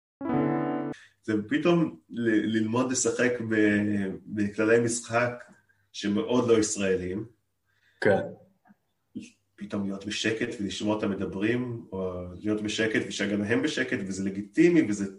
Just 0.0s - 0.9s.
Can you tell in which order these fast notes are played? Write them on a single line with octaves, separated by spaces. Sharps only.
C#4 E4 B3 D3